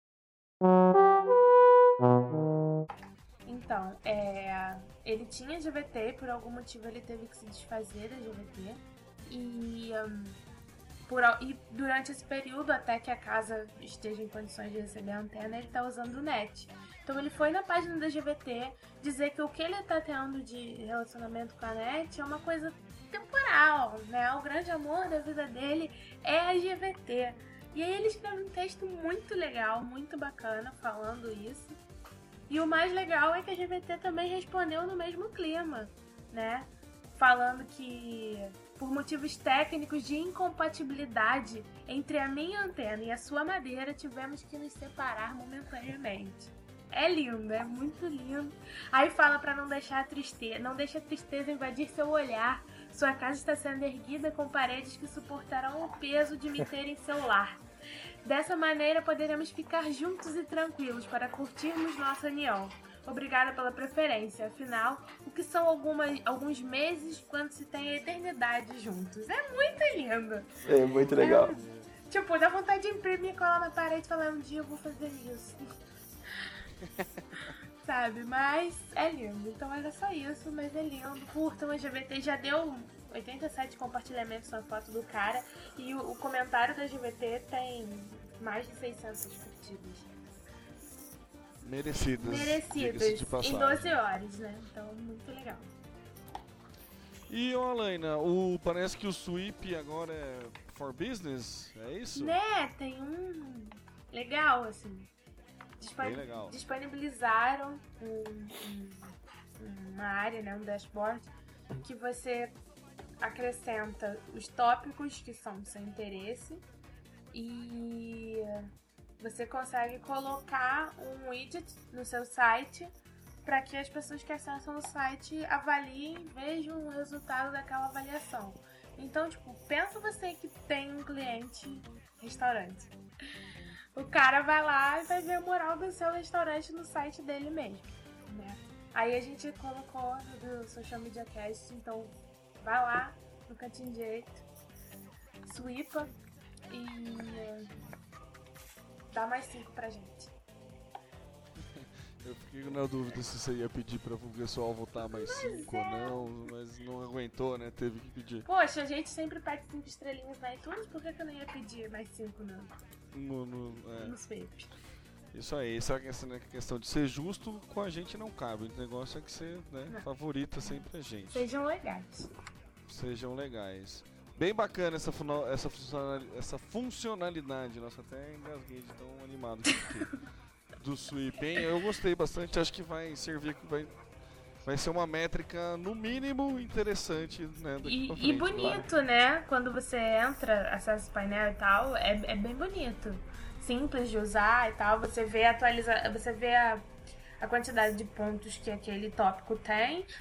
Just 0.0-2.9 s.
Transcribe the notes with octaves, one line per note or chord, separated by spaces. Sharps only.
F#3
G4
B4
B2
D#3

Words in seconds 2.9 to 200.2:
Então, é, ele tinha GVT, por algum motivo ele teve que se desfazer da GVT. E, hum, por, e durante esse período, até que a casa esteja em condições de receber a antena, ele tá usando o net. Então ele foi na página da GVT dizer que o que ele tá tendo de relacionamento com a net é uma coisa temporal, né? O grande amor da vida dele é a GVT. E aí ele escreve um texto muito legal, muito bacana, falando isso. E o mais legal é que a GVT também respondeu no mesmo clima, né? Falando que por motivos técnicos de incompatibilidade entre a minha antena e a sua madeira, tivemos que nos separar momentaneamente. É lindo, é muito lindo. Aí fala pra não deixar a tristeza, não deixe a tristeza invadir seu olhar. Sua casa está sendo erguida com paredes que suportarão o peso de me ter em seu lar. Dessa maneira poderemos ficar juntos e tranquilos para curtirmos nossa união. Obrigada pela preferência, afinal, o que são algumas, alguns meses quando se tem a eternidade juntos? É muito lindo! É muito legal. Tipo, dá vontade de imprimir, colar na parede e falar um dia eu vou fazer isso. Sabe? Mas é lindo. Então era só isso, mas é lindo. Curtam a GVT. Já deu 87 compartilhamentos na foto do cara. E o, o comentário da GVT tem mais de 600 curtidas. Merecidas. Merecidas. Em passagem. 12 horas, né? Então, muito legal. E, ó, Alaina, o, parece que o Sweep agora é for business, é isso? Né, tem um legal, assim. Disponibilizaram um- um- uma área, né, um dashboard, que você acrescenta os tópicos que são do seu interesse e você consegue colocar um widget no seu site para que as pessoas que acessam o site avaliem, vejam o resultado daquela avaliação. Então, tipo, pensa você que tem um cliente restaurante. O cara vai lá e vai ver a moral do seu restaurante no site dele mesmo, né? Aí a gente colocou do Social Media Cast, então vai lá no cantinho direito, sweepa e eh, dá mais 5 pra gente. Eu fiquei na dúvida se você ia pedir para o pessoal votar mais 5 ou não, mas não aguentou, né? Teve que pedir. Poxa, a gente sempre pede 5 estrelinhas na iTunes, por que, que eu não ia pedir mais 5 no, No, no- é. no sweep? Isso aí, essa questão, né, questão de ser justo com a gente não cabe. O negócio é que você né, Não. favorita sempre a gente. Sejam legais. Sejam legais. Bem bacana essa, essa, funcionali- essa funcionalidade. Nossa, até engasguei de tão animado que fiquei. Do sweep, hein? Eu gostei bastante. Acho que vai servir. Vai, vai ser uma métrica, no mínimo, interessante, né? Daqui E, pra e bonito, né? Quando você entra, acessa o painel e tal, é, é bem bonito. Simples de usar e tal. Você vê atualiza, você vê a, a quantidade de pontos que aquele tópico tem,